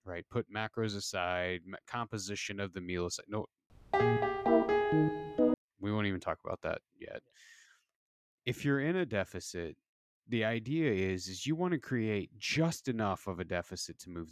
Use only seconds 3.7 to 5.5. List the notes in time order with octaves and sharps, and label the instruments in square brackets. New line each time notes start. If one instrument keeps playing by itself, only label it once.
[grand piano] G4
[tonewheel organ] A#2 [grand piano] G#4
[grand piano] G4
[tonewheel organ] A#3 E4 [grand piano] G4
[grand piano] G#4
[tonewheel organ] D#3
B3 D#4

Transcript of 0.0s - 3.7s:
right? Put macros aside composition of the meal aside no